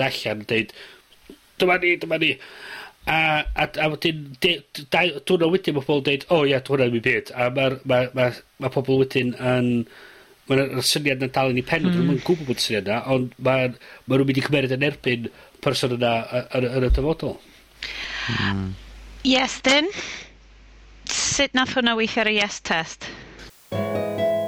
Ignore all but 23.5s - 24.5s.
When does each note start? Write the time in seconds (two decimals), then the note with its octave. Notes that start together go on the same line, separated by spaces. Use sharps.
23.72 G#2 E3 G#3 C#5
23.95 D#5
24.18 E5